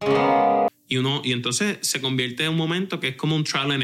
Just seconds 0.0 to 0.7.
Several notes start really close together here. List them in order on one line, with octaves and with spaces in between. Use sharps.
G#3 C#3 A#3 B3